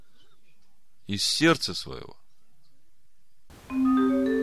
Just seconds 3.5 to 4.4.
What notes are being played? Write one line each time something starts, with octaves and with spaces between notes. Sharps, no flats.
C4
D#6
G4
C#5
A4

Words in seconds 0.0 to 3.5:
Из сердца своего.